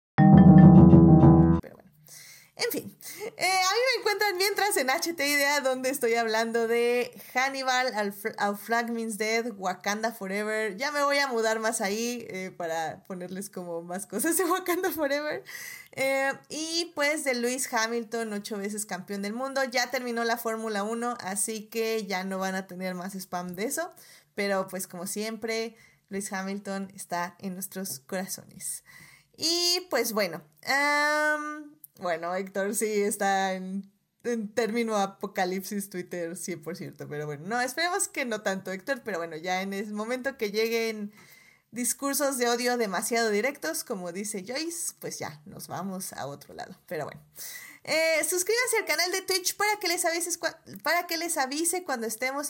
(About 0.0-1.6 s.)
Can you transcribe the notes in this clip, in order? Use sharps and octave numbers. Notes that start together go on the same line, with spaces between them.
D#3 G3
E2 F#3
D#3
E2 F#3
E2
E2
D#3
E2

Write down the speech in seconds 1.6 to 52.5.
pero bueno. En fin, eh, a mí me encuentran mientras en HT Idea, donde estoy hablando de Hannibal, Our Flag Means Dead, Wakanda Forever. Ya me voy a mudar más ahí eh, para ponerles como más cosas de Wakanda Forever. Eh, y pues de Lewis Hamilton, ocho veces campeón del mundo. Ya terminó la Fórmula 1, así que ya no van a tener más spam de eso. Pero pues como siempre, Lewis Hamilton está en nuestros corazones. Y pues bueno. Bueno, Héctor sí está en, término apocalipsis Twitter 100%, pero bueno, no, esperemos que no tanto, Héctor, pero bueno, ya en el momento que lleguen discursos de odio demasiado directos, como dice Joyce, pues ya nos vamos a otro lado, pero bueno. Eh, suscríbanse al canal de Twitch para que, les avise, para que les avise cuando estemos